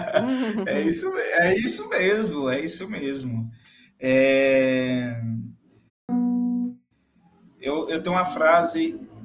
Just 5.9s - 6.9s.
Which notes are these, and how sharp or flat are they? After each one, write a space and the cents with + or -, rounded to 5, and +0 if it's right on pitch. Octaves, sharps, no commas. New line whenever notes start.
F#3 +20 B3 -25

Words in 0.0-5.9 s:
é, isso, é isso mesmo, é isso mesmo. É...